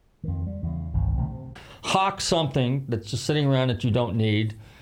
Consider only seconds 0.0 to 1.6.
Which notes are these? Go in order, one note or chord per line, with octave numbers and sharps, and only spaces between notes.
F2 D#3
G3
E2 C#3
G1 C2 G2 D#3
A#1 C3 D#3 A3
C3